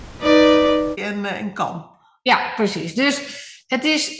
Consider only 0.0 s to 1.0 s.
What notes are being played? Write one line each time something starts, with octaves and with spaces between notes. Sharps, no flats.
D#4 B4 D5